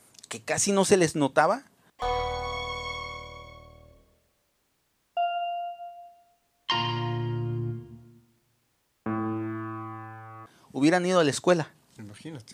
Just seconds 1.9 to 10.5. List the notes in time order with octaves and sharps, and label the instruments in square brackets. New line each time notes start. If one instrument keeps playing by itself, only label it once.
[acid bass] D#1 [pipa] G3 B3 [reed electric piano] F#5 [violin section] C#6
[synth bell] F5
[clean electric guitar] D2 A#2 F4 A#5 C6
[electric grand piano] A2